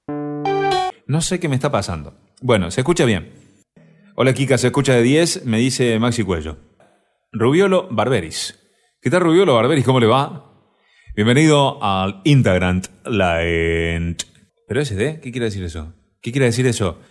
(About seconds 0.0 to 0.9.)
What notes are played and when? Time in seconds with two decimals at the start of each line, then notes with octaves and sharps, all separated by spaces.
0.08 D3
0.45 G4 G5
0.71 F#4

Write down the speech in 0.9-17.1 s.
No sé qué me está pasando. Bueno, se escucha bien. Hola Kika, se escucha de 10, me dice Maxi Cuello. Rubiolo Barberis. ¿Qué tal Rubiolo Barberis? ¿Cómo le va? Bienvenido al Integrant Light. ¿Pero SD? ¿Qué quiere decir eso? ¿Qué quiere decir eso?